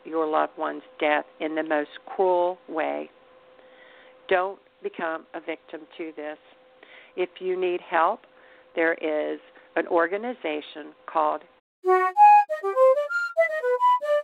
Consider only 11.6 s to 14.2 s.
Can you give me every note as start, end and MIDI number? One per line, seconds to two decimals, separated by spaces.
11.84 12.06 66
12.16 12.40 80
12.50 12.58 75
12.62 12.72 67
12.77 12.93 72
12.95 13.05 74
13.10 13.26 89
13.36 13.45 76
13.49 13.61 75
13.61 13.74 71
13.78 13.93 83
14.01 14.18 74